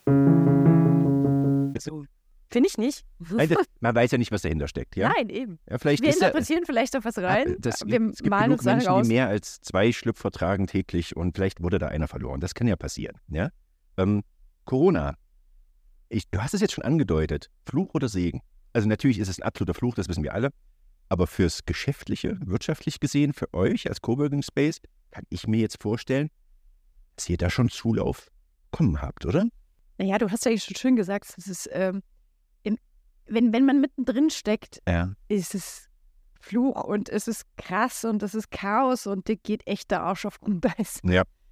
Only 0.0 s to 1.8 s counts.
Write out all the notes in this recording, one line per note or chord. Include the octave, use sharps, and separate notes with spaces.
C#3
E3
C#3
E3
C#3
C#3
C#3
C#3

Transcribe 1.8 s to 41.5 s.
also, finde ich nicht. Nein, das, man weiß ja nicht, was dahinter steckt. Ja? Nein, eben. Ja, vielleicht Wir interpretieren vielleicht auch was rein. das, wir es gibt malen genug Menschen, raus. die mehr als zwei Schlüpfer tragen täglich und vielleicht wurde da einer verloren. Das kann ja passieren. Ja? Ähm, Corona. Ich, du hast es jetzt schon angedeutet. Fluch oder Segen? Also natürlich ist es ein absoluter Fluch, das wissen wir alle. Aber fürs Geschäftliche, wirtschaftlich gesehen, für euch als Coworking Space, kann ich mir jetzt vorstellen, dass ihr da schon Zulauf kommen habt, oder? Naja, du hast ja schon schön gesagt, es ist, ähm, wenn, wenn man mittendrin steckt, Ja. ist es Fluch und es ist krass und es ist Chaos und dir geht echt der Arsch auf Grundeis. Ja.